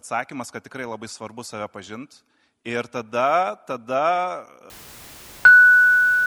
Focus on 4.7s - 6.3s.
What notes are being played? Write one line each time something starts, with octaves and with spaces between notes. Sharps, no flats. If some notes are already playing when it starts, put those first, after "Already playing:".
F#6